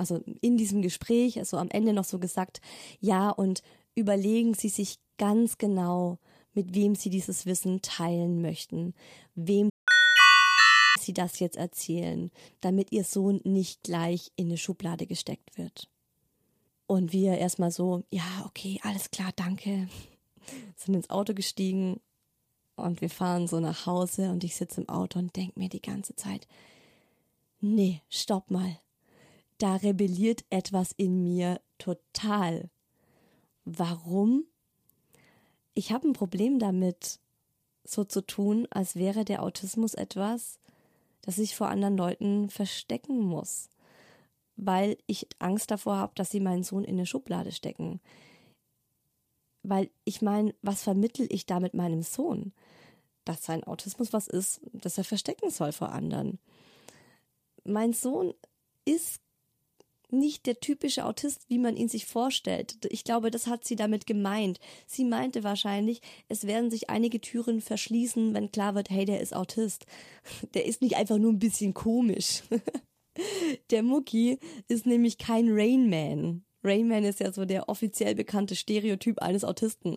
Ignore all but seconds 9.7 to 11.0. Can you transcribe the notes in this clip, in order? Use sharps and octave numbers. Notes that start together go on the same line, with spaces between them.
F#6 A#6
C#6 D6 F#6 B6 D#7 F#7
E6 A6 A#6 E7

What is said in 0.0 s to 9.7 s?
also in diesem Gespräch, also am Ende noch so gesagt, ja, und überlegen Sie sich ganz genau, mit wem sie dieses Wissen teilen möchten, wem